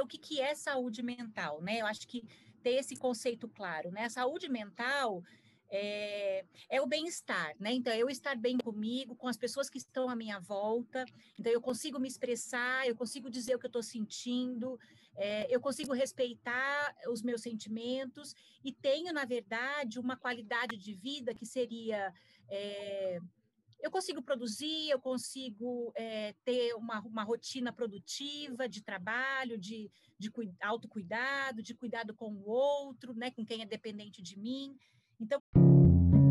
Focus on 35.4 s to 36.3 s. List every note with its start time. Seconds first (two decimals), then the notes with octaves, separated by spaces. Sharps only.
35.55 C#3 F3
35.84 F2
36.13 C#3 G#3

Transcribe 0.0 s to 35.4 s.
o que, que é saúde mental, né? Eu acho que ter esse conceito claro, né? A saúde mental é, é o bem-estar, né? Então, eu estar bem comigo, com as pessoas que estão à minha volta, então eu consigo me expressar, eu consigo dizer o que eu estou sentindo, é, eu consigo respeitar os meus sentimentos e tenho, na verdade, uma qualidade de vida que seria. É, eu consigo produzir, eu consigo é, ter uma, uma rotina produtiva de trabalho, de, de autocuidado, de cuidado com o outro, né, com quem é dependente de mim. Então,